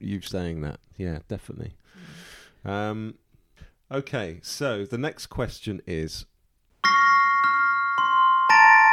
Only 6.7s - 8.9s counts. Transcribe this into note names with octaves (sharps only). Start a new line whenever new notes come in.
C#6 F6 A#6 C7
F6
C6
A5 A#5 A6 A#6 D7